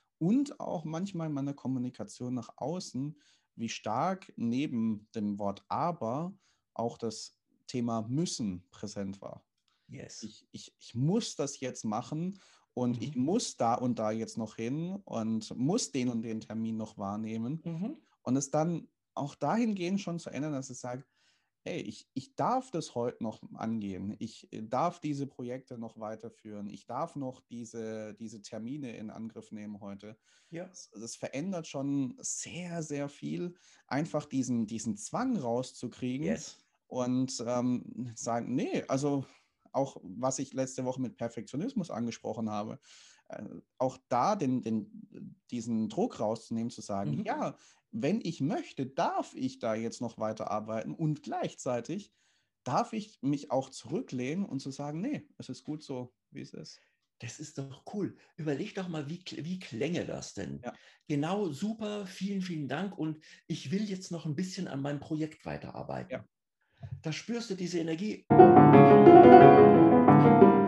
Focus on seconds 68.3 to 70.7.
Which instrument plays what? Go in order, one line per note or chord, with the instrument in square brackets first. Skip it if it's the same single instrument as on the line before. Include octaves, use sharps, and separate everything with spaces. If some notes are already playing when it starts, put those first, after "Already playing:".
Already playing: [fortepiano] D3 A#3
F3 F#4
D3
C#3
G#3
E3 F4
F#4
B3 F4
F#4
C#3 G4
G#3
E3
B3
D3
A#3
G3